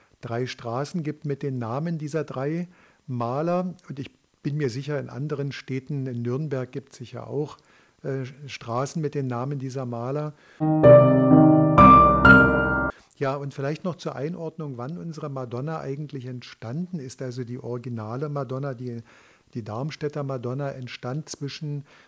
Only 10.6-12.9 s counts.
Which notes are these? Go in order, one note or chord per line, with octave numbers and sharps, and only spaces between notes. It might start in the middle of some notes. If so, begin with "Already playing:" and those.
Already playing: D#3 D#5
C3 D5
D#3
C2 D6
C2 F6